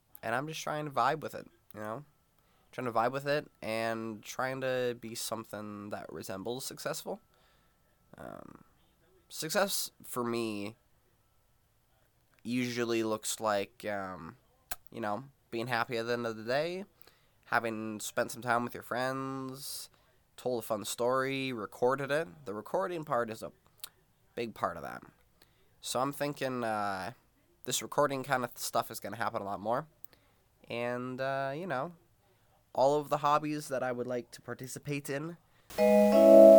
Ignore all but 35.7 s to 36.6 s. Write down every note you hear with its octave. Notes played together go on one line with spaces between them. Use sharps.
G#3 B4 D#5
C#4 E4 C#5 E5